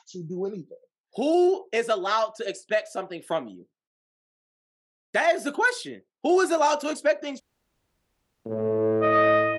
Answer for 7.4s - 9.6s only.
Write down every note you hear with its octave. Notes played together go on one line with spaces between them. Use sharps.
A2
D#5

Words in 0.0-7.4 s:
to do anything. Who is allowed to expect something from you? That is the question. Who is allowed to expect things